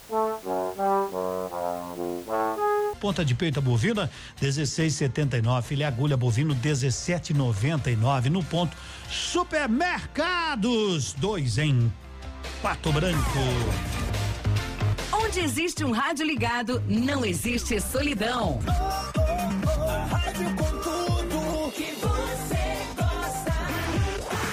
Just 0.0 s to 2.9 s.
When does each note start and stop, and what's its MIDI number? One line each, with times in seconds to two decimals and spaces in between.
0.11 0.32 57
0.44 0.69 42
0.77 1.01 55
1.10 1.47 42
1.48 1.95 41
1.95 2.17 41
2.26 2.51 45
2.56 2.87 68